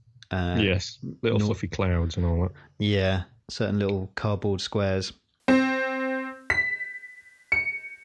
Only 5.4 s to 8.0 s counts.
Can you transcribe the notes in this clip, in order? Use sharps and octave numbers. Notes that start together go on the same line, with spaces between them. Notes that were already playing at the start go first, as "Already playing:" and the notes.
C4
B6
C#7